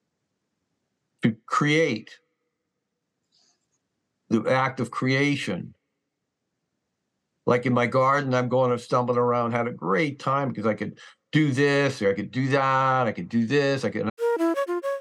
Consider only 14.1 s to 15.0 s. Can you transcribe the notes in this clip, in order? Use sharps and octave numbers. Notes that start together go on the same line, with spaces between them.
A#4
E4
C#5
F4
C#5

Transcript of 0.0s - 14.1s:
to create the act of creation. Like in my garden, I'm going to stumbling around, had a great time because I could do this or I could do that, I could do this, I could and